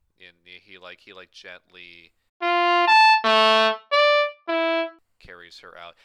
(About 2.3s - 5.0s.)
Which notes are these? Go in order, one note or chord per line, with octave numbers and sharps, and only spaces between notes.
F4
A5
A3
D5
E4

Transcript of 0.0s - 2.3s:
and he like he like gently